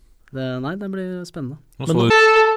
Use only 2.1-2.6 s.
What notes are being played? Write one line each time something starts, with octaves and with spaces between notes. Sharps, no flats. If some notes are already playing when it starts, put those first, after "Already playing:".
Already playing: A4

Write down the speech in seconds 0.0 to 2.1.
Det, nei, det blir spennende. Nå Men- så det